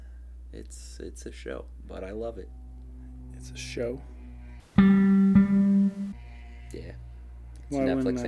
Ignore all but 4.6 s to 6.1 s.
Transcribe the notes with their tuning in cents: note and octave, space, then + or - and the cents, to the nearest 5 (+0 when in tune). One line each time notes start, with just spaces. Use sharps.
G3 -10
G3 +15